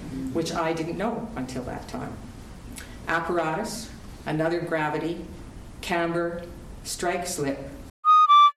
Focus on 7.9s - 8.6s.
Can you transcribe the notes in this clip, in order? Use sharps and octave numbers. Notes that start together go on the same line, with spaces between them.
D#6
D6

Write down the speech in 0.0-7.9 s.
which I didn't know until that time. Apparatus, another gravity, camber, strike slip,